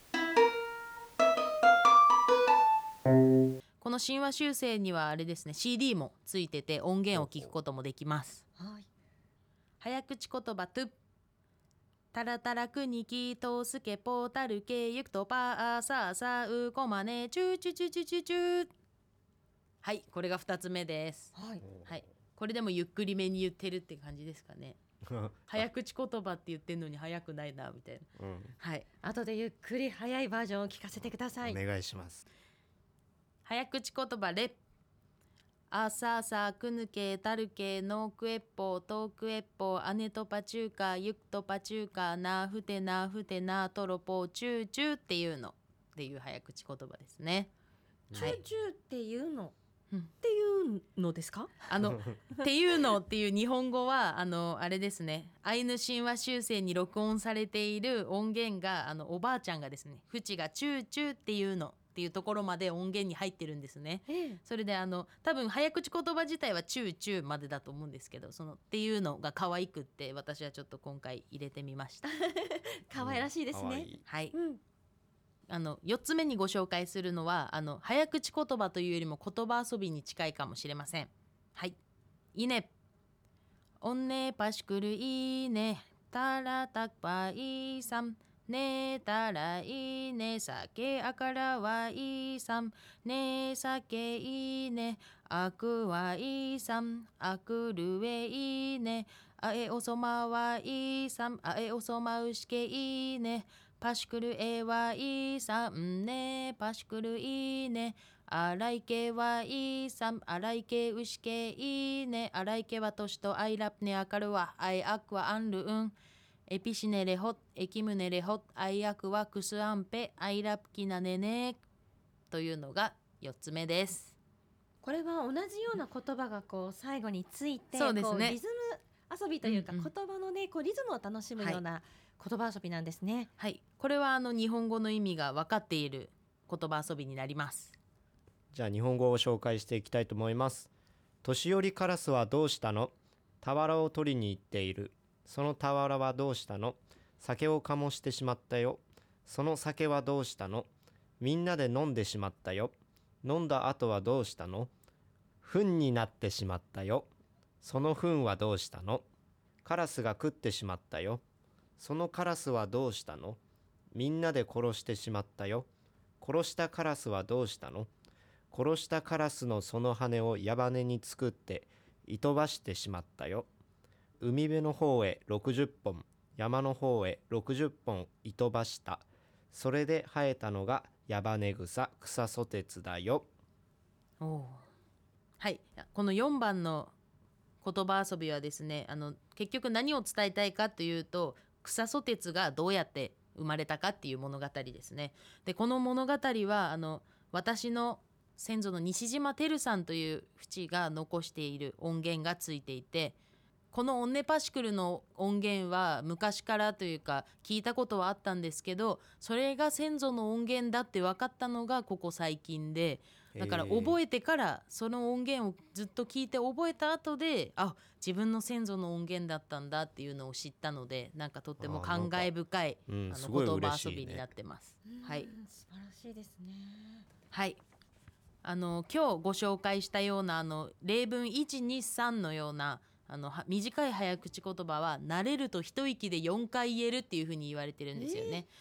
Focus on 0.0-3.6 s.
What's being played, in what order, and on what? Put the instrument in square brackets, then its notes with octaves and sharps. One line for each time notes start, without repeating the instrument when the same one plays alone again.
[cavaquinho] E4
A#4
E5
D#5
F5
D6
B5
B4
A5
[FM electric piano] C3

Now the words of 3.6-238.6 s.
この神話修正にはあれですね CD もついてて音源を聞くこともできます。はい。早口言葉トゥタラタラクニキトスケポータルケユクトパーサーサウコマネチューチュチュチュチュチュ。はいこれが2つ目です。はい、はい、これでもゆっくりめに言ってるって感じですかね早口言葉って言ってんのに早くないなみたいな、うん、はい。後でゆっくり早いバージョンを聞かせてください。お願いします。早口言葉レアサーサークヌケタルケノークエッポートークエッポーアネトパチューカユクトパチューカナーフテナーフテナートロポーチューチューっていうのっていう早口言葉ですね。チューチューっていうの、うんっていうのですか？あのっていうのっていう日本語はあのあれですねアイヌ神話修正に録音されている音源があのおばあちゃんがですね「フチがチューチューっていうの」っていうところまで音源に入ってるんですね。ええそれであの多分早口言葉自体は「チューチュー」までだと思うんですけどそのっていうのが可愛くって私はちょっと今回入れてみました。可愛らしいですね。可愛いはい、うん。あの4つ目にご紹介するのはあの早口言葉というよりも言葉遊びに近いかもしれません。はい。いいね。おんねぱしくるいいね。たらたぱいさん。ねたらいいね。酒あからはいいさん。ね酒いいね。あくはいいさん。あくるえいいね。あえおそまはいさん。あえおそまうしけいいね。パシクルエはいさんね。パシクルいいね。あらいけはいさん。あらいけうしけいいね。あらいけはとしとアイラプネアカルワアイアクワアンルウンエピシネレホエキムネレホアイアクワクスアンペ。アイラプキナネネ。というのが4つ目です。これは同じような言葉がこう最後について、そうですね。こリズム遊びというか、言葉のねこうリズムを楽しむような言葉遊びなんですね。はい。これはあの日本語の意味が分かっている言葉遊びになります。じゃあ日本語を紹介していきたいと思います。年寄りカラスはどうしたの？俵を取りに行っている。その俵はどうしたの？酒を醸してしまったよ。その酒はどうしたの？みんなで飲んでしまったよ。飲んだ後はどうしたの？糞になってしまったよ。その糞はどうしたの？カラスが食ってしまったよそのカラスはどうしたの？みんなで殺してしまったよ。殺したカラスはどうしたの？殺したカラスのその羽を矢羽に作っていとばしてしまったよ。海辺の方へ60本 山の方へ60本いとばした。それで生えたのが矢羽草草ソテツだよ。おーはい。この4番の 言葉遊びはですねあの結局何を伝えたいかというと草ソテツがどうやって生まれたかっていう物語ですね。でこの物語はあの私の先祖の西島照さんという淵が残している音源がついていてこのオンネパシクルの音源は昔からというか聞いたことはあったんですけどそれが先祖の音源だって分かったのがここ最近でだから覚えてからその音源をずっと聞いて覚えた後であ自分の先祖の音源だったんだっていうのを知ったのでなんかとっても感慨深いあうんあの言葉遊びになってます。はいうん素晴らしいですね。はい。あの今日ご紹介したようなあの例文123のようなあのは短い早口言葉は慣れると一息で4回言えるっていうふうに言われてるんですよね。